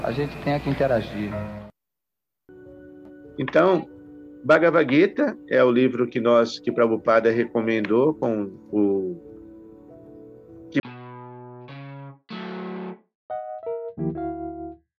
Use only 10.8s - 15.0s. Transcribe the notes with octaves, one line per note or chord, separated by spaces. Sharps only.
B2
C#3
F#3 A3
D#5 F#5
A#4 E5
D2 D#3 F3 A#3 E4 G4
D2 E4 F#4 F5